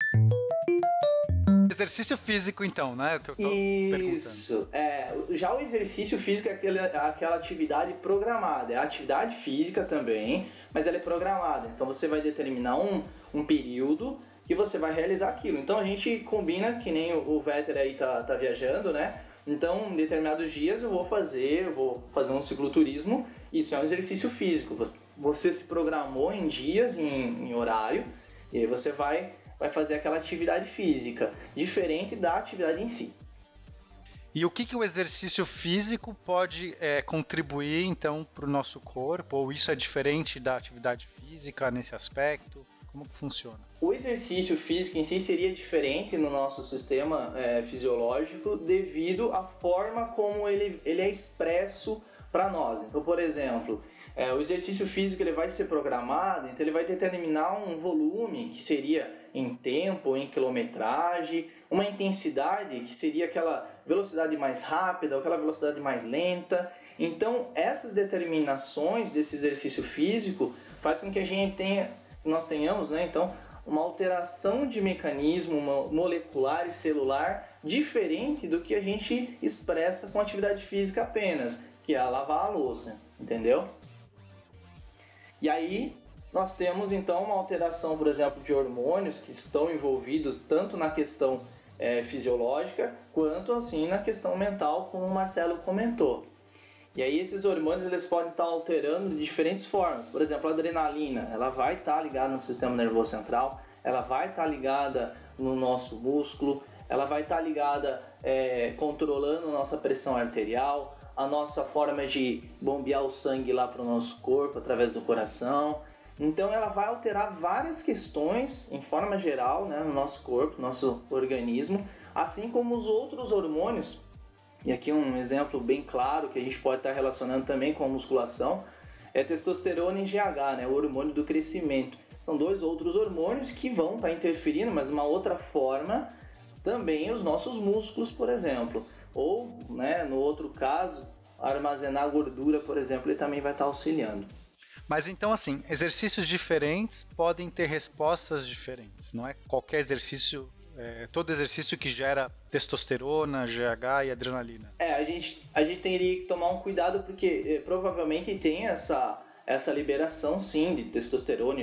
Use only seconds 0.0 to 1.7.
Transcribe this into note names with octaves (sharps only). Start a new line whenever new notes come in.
A6
A2
B4
E5
F4
F5
D5
F2
G3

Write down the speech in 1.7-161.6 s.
exercício físico, então, né? Tô Isso. É, já o exercício físico é aquela, aquela atividade programada. É atividade física também, mas ela é programada. Então você vai determinar um, um período que você vai realizar aquilo. Então a gente combina, que nem o, o Vetter aí tá, tá viajando, né? Então, em determinados dias eu vou fazer, eu vou fazer um cicloturismo. Isso é um exercício físico. Você se programou em dias, em, em horário, e aí você vai, vai fazer aquela atividade física, diferente da atividade em si. E o que, que o exercício físico pode é, contribuir então para o nosso corpo? Ou isso é diferente da atividade física nesse aspecto? Como que funciona? O exercício físico em si seria diferente no nosso sistema é, fisiológico devido à forma como ele, ele é expresso para nós. Então, por exemplo, É, o exercício físico ele vai ser programado, então ele vai determinar um volume que seria em tempo, em quilometragem, uma intensidade que seria aquela velocidade mais rápida, aquela velocidade mais lenta. Então essas determinações desse exercício físico faz com que a gente tenha, nós tenhamos, né? Então uma alteração de mecanismo molecular e celular diferente do que a gente expressa com atividade física apenas, que é lavar a louça, entendeu? E aí nós temos então uma alteração, por exemplo, de hormônios que estão envolvidos tanto na questão é, fisiológica quanto assim na questão mental, como o Marcelo comentou. E aí esses hormônios eles podem estar alterando de diferentes formas. Por exemplo, a adrenalina, ela vai estar ligada no sistema nervoso central, ela vai estar ligada no nosso músculo, ela vai estar ligada é, controlando nossa pressão arterial, a nossa forma de bombear o sangue lá para o nosso corpo através do coração. Então ela vai alterar várias questões em forma geral né, no nosso corpo, no nosso organismo, assim como os outros hormônios e aqui um exemplo bem claro que a gente pode estar relacionando também com a musculação é testosterona e GH, né, o hormônio do crescimento. São dois outros hormônios que vão estar interferindo, mas uma outra forma, também os nossos músculos, por exemplo. Ou, né, no outro caso, armazenar gordura, por exemplo, ele também vai estar auxiliando. Mas então, assim, exercícios diferentes podem ter respostas diferentes. Não é qualquer exercício é, todo exercício que gera testosterona, GH e adrenalina. É, a gente, a gente teria que tomar um cuidado porque é, provavelmente tem essa, essa liberação sim de testosterona,